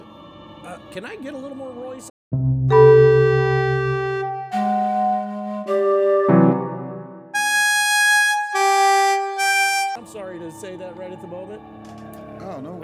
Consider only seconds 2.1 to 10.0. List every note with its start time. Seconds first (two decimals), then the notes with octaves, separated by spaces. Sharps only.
2.32 C2 C3
2.70 G4 A4 B5
4.52 G#3 F#5
5.67 G4 D5
6.28 C3 E3 F#3
7.35 G#5
8.55 G4
9.38 G5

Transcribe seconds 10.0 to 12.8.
I'm sorry to say that right at the moment. Oh no.